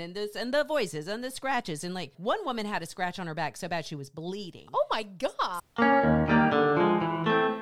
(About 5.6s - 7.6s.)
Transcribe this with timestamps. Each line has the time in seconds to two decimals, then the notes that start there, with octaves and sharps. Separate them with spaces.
5.78 A#3 C#4
6.03 D#2
6.28 D#3 G3 A#3
6.52 D3
6.77 F3 G#3
7.01 E3
7.26 A3 C4